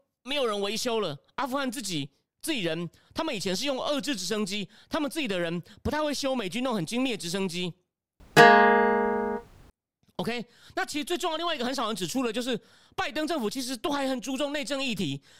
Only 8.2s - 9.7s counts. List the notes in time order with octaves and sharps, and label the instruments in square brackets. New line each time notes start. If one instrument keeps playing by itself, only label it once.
[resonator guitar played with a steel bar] G#3 A#3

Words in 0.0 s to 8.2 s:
没有人维修了。阿富汗自己。自己人，他们以前是用二制直升机，他们自己的人不太会修美军那种很精密的直升机。